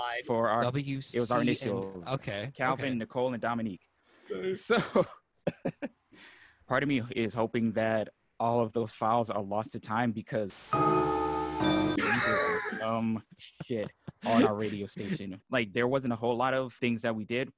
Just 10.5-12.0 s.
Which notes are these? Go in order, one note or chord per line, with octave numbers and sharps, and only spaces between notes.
D2 D#3 A4 G#5 D#6
G1 D#4 G5 D6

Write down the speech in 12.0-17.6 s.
we did some dumb shit on our radio station. Like there wasn't a whole lot of things that we did.